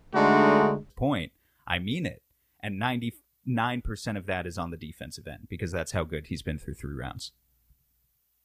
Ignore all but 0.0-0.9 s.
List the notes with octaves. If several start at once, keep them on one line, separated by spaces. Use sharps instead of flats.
D3 G#3 A3 D4 D#4 F#4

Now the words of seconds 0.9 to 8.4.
point, I mean it. And 99% of that is on the defensive end because that's how good he's been through three rounds.